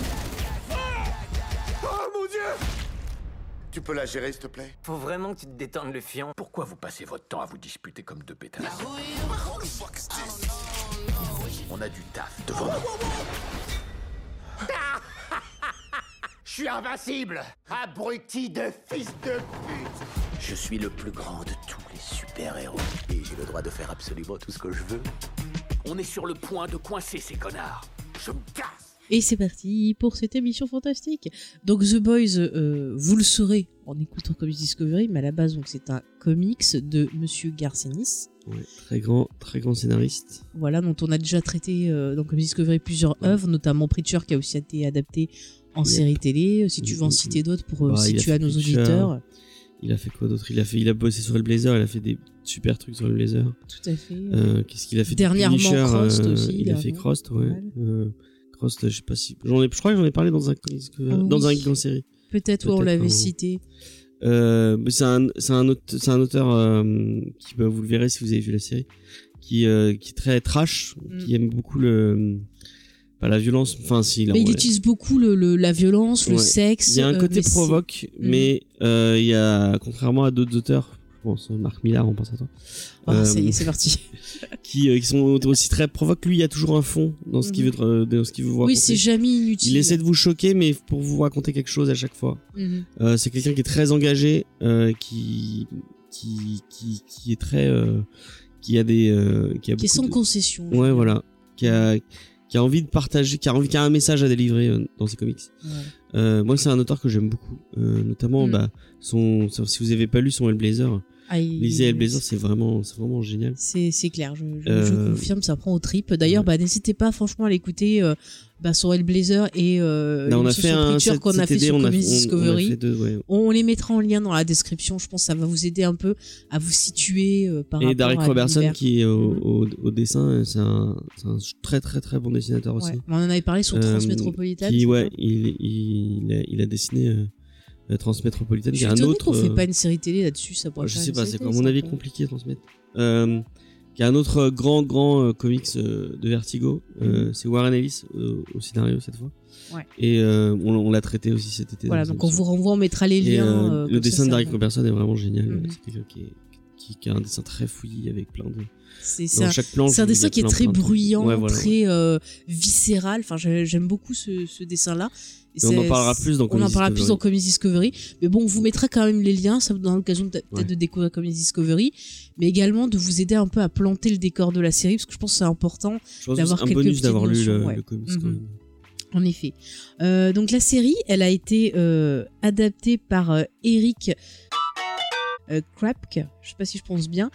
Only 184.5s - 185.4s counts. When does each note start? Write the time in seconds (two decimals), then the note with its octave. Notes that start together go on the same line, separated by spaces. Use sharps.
184.52 B5 C#6 D6 E6
184.76 F#4 E5 F#5 A#5
184.97 F5 F#5
185.11 B4 A#5 D6 G6